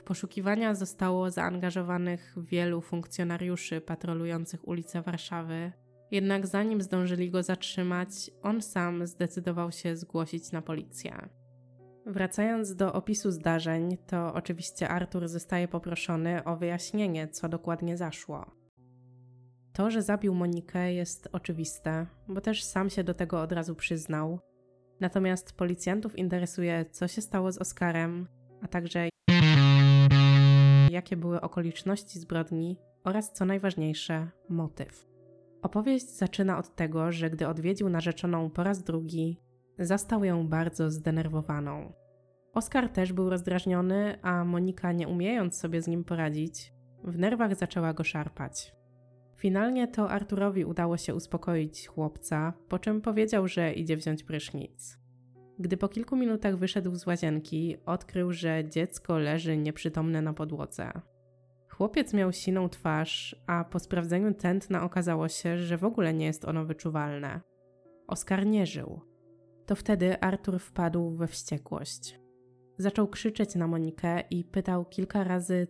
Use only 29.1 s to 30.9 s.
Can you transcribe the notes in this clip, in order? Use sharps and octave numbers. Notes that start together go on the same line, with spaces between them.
F3
D#3
C#3
C#3